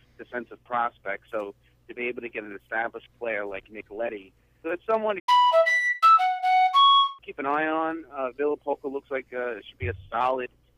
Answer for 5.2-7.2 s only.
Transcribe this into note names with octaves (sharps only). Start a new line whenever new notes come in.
B5
E5
B6
E6
F#5
F#5
C#6